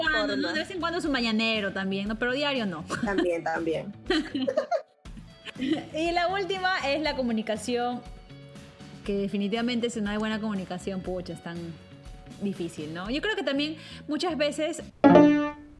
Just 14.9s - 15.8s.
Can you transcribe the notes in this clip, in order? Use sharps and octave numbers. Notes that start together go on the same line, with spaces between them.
C#4
F3
D4